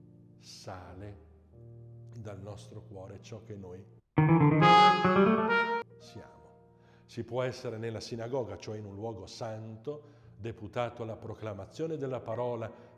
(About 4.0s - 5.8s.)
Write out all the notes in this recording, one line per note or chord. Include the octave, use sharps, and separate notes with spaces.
D#3
E3
D3
D#3
F3 G#4
F#3
F#3
G3
A3
A3
A#4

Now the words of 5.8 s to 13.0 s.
siamo. Si può essere nella sinagoga, cioè in un luogo santo, deputato alla proclamazione della parola